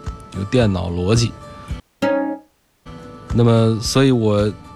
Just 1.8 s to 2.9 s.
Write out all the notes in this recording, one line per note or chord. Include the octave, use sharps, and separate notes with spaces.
C#4 D#4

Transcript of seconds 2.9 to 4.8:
那么，所以我